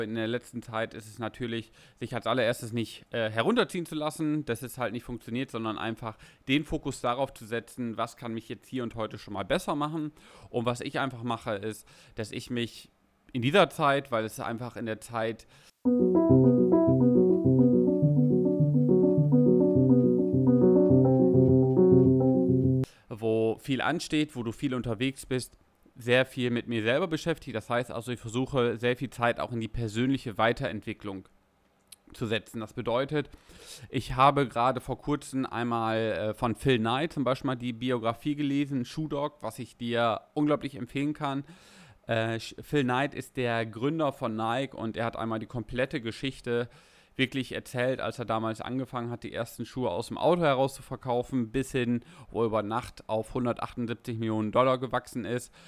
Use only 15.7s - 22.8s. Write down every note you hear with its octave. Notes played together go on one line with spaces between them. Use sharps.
B3
F#3
E4
C3
B3
F#3
E4
C3
B3
F#3
E4
C3
B3
F#3
D4
D3
B3
F#3
D4
D3
B3
F#3
D4
D3
B3
F#3
D4
C3
B3
F#3
D4
C3
B3
F#3
D4
C3
C4
F#3
C3
C3
C4
F#3
C3
C3
C4
F#3
C3
C3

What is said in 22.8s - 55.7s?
wo viel ansteht, wo du viel unterwegs bist, sehr viel mit mir selber beschäftigt. Das heißt also, ich versuche sehr viel Zeit auch in die persönliche Weiterentwicklung zu setzen. Das bedeutet, ich habe gerade vor kurzem einmal äh, von Phil Knight zum Beispiel mal die Biografie gelesen, Shoe Dog, was ich dir unglaublich empfehlen kann. Äh, Phil Knight ist der Gründer von Nike und er hat einmal die komplette Geschichte wirklich erzählt, als er damals angefangen hat, die ersten Schuhe aus dem Auto heraus zu verkaufen, bis hin, wo er über Nacht auf 178 Millionen Dollar gewachsen ist.